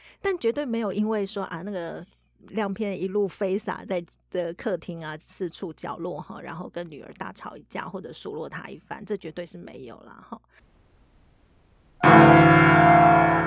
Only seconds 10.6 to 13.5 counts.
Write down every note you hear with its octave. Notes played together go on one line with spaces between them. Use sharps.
D2 A2 E3 F5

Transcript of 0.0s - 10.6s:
但绝对没有因为说啊那个。亮片一路飞洒在这客厅啊四处角落哈，然后跟女儿大吵一架或者数落她一番，这绝对是没有啦哈。